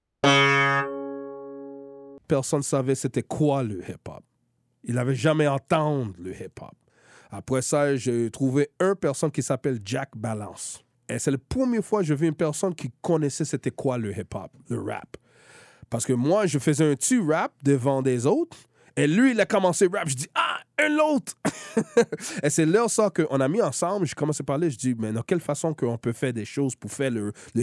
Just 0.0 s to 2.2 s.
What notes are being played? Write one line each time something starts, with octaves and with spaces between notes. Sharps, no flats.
C#3